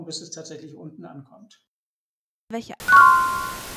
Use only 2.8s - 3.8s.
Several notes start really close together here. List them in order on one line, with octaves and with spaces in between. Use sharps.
F#6 C#6 F6 C6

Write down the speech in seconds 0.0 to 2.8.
bis es tatsächlich unten ankommt. Welche